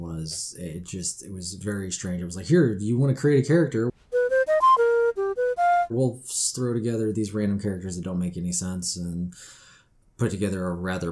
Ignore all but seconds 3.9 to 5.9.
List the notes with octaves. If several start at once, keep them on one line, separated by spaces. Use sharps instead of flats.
B4
C5
D#5
C6
A#4
G4
B4
F5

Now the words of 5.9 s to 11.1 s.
We'll throw together these random characters that don't make any sense and put together a rather